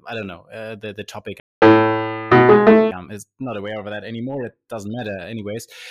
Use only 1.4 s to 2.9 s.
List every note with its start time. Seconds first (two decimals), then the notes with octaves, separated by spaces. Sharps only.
1.62 A2
2.31 B2
2.49 G#3
2.67 A3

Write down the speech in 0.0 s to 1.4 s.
I don't know uh, the the topic.